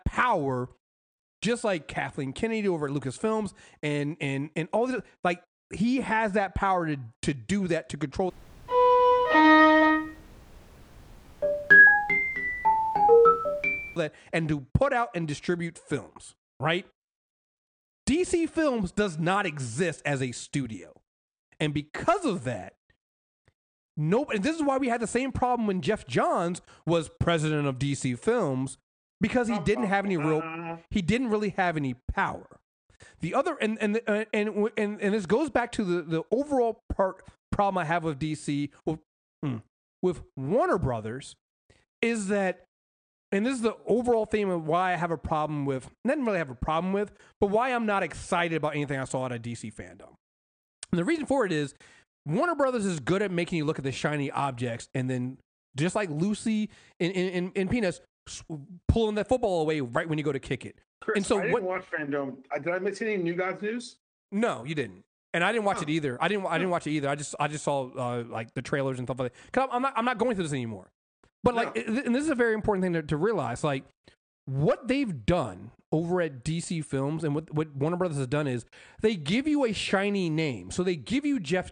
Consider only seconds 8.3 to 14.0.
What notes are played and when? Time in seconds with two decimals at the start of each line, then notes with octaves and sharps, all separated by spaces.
8.70 B4
9.27 D#4 D#5
11.42 D5
11.70 G#6
11.87 G#5
12.10 C7
12.36 B6
12.65 A5
12.95 G#5
13.09 A#4
13.25 E6
13.45 D5
13.64 D7